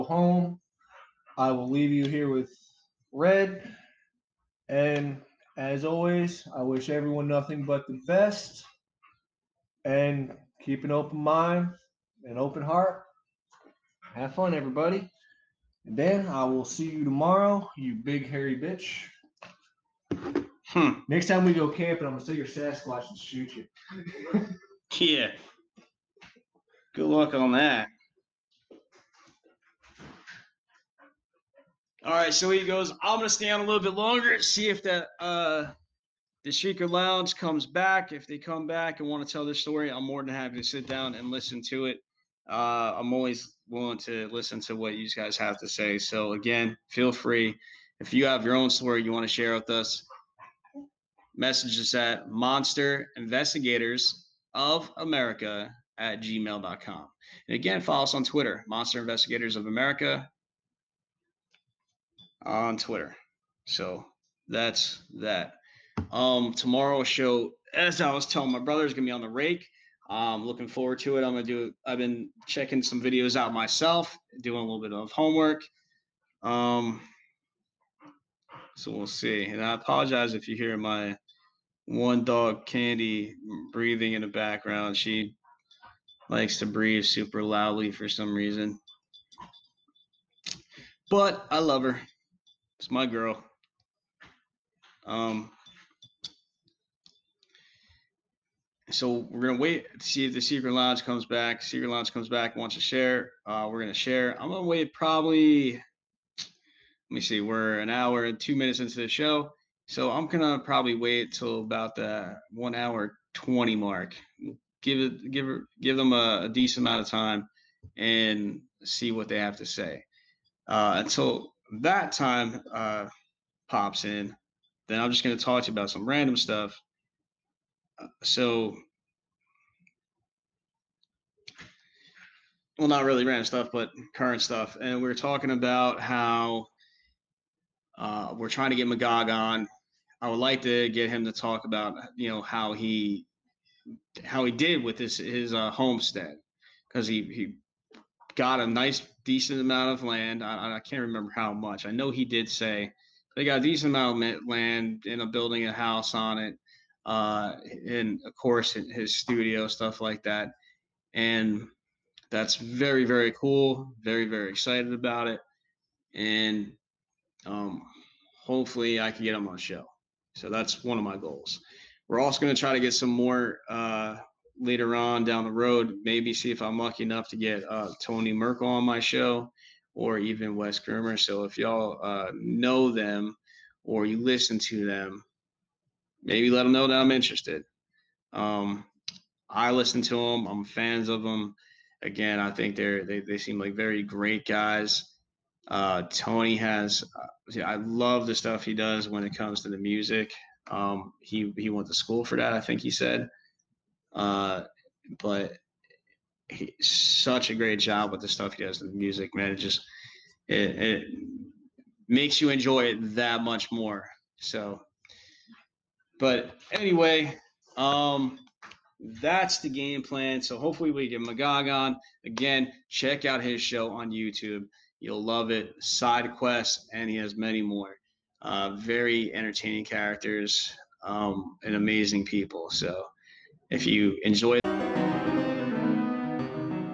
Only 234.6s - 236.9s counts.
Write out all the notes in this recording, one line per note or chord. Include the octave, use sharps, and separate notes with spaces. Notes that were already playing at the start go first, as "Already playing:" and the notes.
G3 D#4 F#4
B3 C4 E4
D#3 F#3 C4
D#4
C3 E3
C4
C3 E3 D#4
C3 C4
B3
D#3 A3
B3
D#3
C3
D#3
D#3 F#3